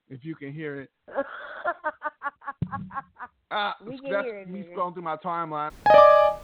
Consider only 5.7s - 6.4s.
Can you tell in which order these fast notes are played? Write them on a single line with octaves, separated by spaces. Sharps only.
G#5 D#5 D5 D6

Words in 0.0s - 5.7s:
If you can hear it. Uh, We can hear it, me scrolling through my timeline.